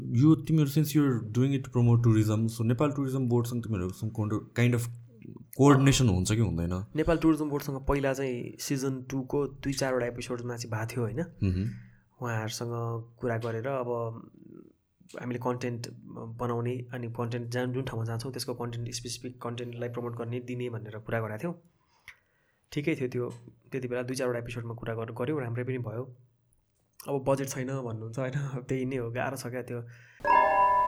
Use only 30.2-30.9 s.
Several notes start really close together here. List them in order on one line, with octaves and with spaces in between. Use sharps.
D5 A#5 B5 G5 D#5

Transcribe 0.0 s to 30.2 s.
यो तिमीहरू since you're doing it promote tourism so Nepal tourism बोर्डसँग तिमीहरू काइन्ड अफ कोअर्डिनेसन हुन्छ कि हुँदैन? नेपाल टुरिज्म बोर्डसँग पहिला चाहिँ सिजन टूको दुई चारवटा एपिसोडमा चाहिँ भएको थियो होइन. उहाँहरूसँग कुरा गरेर अब हामीले कन्टेन्ट बनाउने अनि कन्टेन्ट जहाँ जुन ठाउँमा जान्छौँ त्यसको कन्टेन्ट स्पेसिफिक कन्टेन्टलाई प्रमोट गर्ने दिने भनेर कुरा गरेको थियौँ। ठिकै थियो त्यो। त्यति बेला दुई चारवटा एपिसोडमा कुरा गर गऱ्यौँ राम्रै पनि भयो। अब बजेट छैन भन्नुहुन्छ होइन त्यही नै हो गाह्रो छ क्या त्यो।